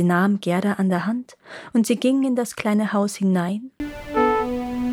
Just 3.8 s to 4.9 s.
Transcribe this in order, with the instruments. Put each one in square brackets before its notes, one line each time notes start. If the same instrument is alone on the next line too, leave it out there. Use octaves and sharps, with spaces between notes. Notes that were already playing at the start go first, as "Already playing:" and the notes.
Already playing: [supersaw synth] D4
[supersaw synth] B3 [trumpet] A4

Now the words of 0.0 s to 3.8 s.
nahm Gerda an der Hand und sie ging in das kleine Haus hinein